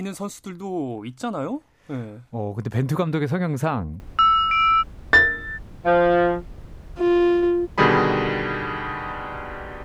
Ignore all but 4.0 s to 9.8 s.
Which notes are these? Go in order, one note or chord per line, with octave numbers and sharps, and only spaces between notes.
E6
D7
A6
F3
F4
B2 D3 D#3 G3 G#4 B5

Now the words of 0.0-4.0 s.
있는 선수들도 있잖아요. 네. 어, 근데 벤투 감독의 성향상